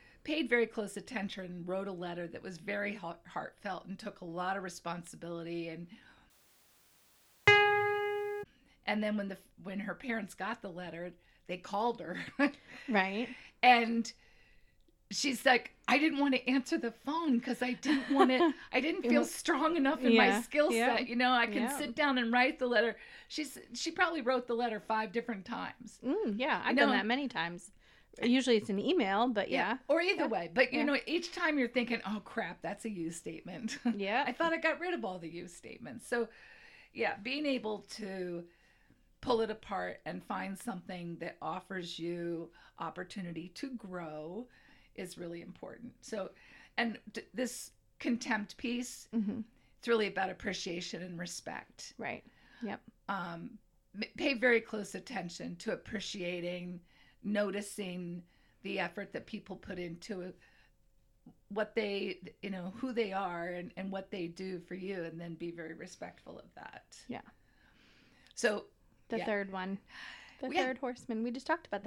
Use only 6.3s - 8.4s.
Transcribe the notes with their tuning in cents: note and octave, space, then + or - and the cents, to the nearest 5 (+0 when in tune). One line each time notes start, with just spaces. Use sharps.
G#4 -15